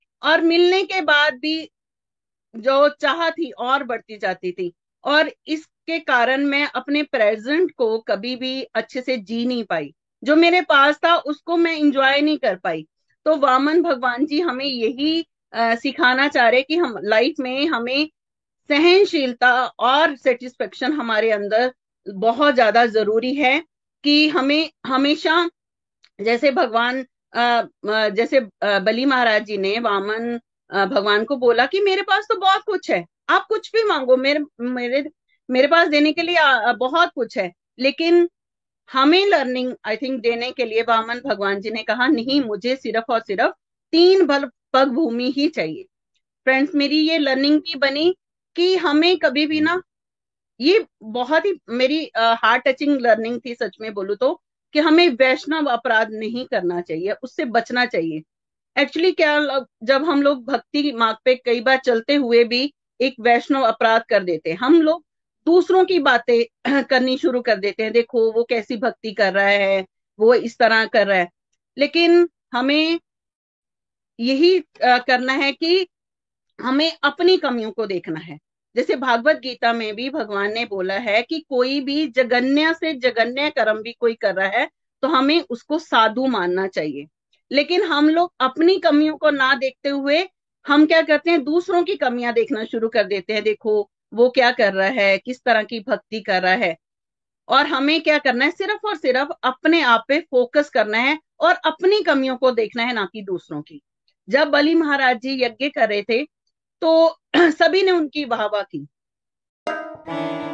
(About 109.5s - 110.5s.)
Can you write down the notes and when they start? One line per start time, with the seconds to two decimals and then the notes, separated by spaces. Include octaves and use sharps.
109.67 D#4 E4 F5
110.08 D#3 E3 C#4 D4 E4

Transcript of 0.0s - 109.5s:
और मिलने के बाद भी जो चाह थी, और बढ़ती जाती थी। और इसके कारण मैं अपने प्रेजेंट को कभी भी अच्छे से जी नहीं पाई। जो मेरे पास था, उसको मैं इंजॉय नहीं कर पाई। तो वामन भगवान जी हमें यही सिखाना चाह रहे कि हम लाइफ में हमें सहनशीलता और सेटिस्फेक्शन हमारे अंदर बहुत ज़्यादा ज़रूरी है कि हमें हमेशा, जैसे भगवान जैसे बली महाराज जी ने वामन भगवान को बोला कि मेरे पास तो बहुत कुछ है, आप कुछ भी मांगो, मेरे मेरे मेरे पास देने के लिए बहुत कुछ है, लेकिन हमें लर्निंग आई थिंक देने के लिए वामन भगवान जी ने कहा, नहीं, मुझे सिर्फ़ और सिर्फ़ तीन बल, पग भूमि ही चाहिए। फ्रेंड्स मेरी ये लर्निंग भी बनी कि हमें कभी भी ना, ये बहुत ही मेरी हार्ट टचिंग लर्निंग थी सच में बोलू तो कि हमें वैष्णव अपराध नहीं करना चाहिए, उससे बचना चाहिए। एक्चुअली क्या जब हम लोग भक्ति मार्ग पे कई बार चलते हुए भी एक वैष्णव अपराध कर देते हैं, हम लोग दूसरों की बातें करनी शुरू कर देते हैं, देखो वो कैसी भक्ति कर रहा है, वो इस तरह कर रहा है। लेकिन हमें यही करना है कि हमें अपनी कमियों को देखना है। जैसे भागवत गीता में भी भगवान ने बोला है कि कोई भी जगन्य से जगन्य कर्म भी कोई कर रहा है तो हमें उसको साधु मानना चाहिए। लेकिन हम लोग अपनी कमियों को ना देखते हुए हम क्या करते हैं? दूसरों की कमियाँ देखना शुरू कर देते हैं। देखो, वो क्या कर रहा है? किस तरह की भक्ति कर रहा है? और हमें क्या करना है? सिर्फ़ और सिर्फ़ अपने आप पे फोकस करना है और अपनी कमियों को देखना है, ना कि दूसरों की। जब बलि महाराज जी यज्ञ कर रहे थे तो सभी ने उनकी वाहवा की।